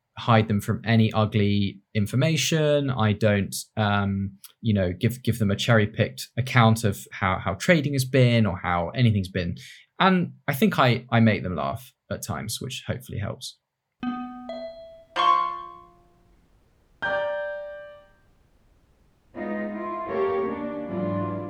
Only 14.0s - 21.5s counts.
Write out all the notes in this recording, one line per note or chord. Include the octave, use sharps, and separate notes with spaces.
B3
E5
F3 C6 C#6
D5 G5 A#5 G6
G#3 B3 D#4 F4
E4 F4
A#3 G4 A4 A#4 C#5 F5
D#2 A#3 C#4 D4
G#2 E3 F#3 D4 E4 F4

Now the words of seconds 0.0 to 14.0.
hide them from any ugly information. I don't, um, you know, give give them a cherry picked account of how how trading has been or how anything's been. And I think I I make them laugh at times, which hopefully helps.